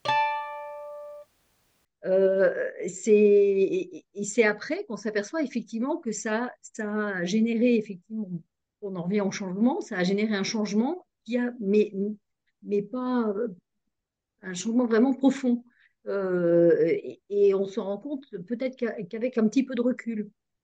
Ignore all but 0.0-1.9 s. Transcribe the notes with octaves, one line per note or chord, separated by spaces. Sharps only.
D5 A5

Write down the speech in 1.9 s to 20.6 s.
Euh, c'est et, c'est après qu'on s'aperçoit effectivement que ça ça a généré effectivement, on en revient au changement, ça a généré un changement qui a mais mais pas un changement vraiment profond. Euh, et, on se rend compte peut-être qu'a- qu'avec un petit peu de recul